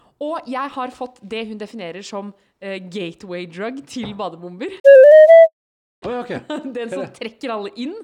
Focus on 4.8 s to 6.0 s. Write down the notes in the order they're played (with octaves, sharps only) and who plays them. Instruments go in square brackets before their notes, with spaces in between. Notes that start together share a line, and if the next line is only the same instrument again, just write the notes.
[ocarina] C#5
C5
D5
D#5
E5